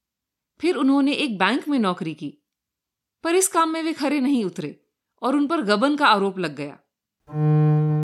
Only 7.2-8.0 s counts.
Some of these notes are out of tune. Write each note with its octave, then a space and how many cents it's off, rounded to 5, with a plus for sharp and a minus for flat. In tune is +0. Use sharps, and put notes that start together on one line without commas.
D#3 -40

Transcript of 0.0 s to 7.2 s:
फिर उन्होंने एक बैंक में नौकरी की, पर इस काम में वे खरे नहीं उतरे और उन पर गबन का आरोप लग गया।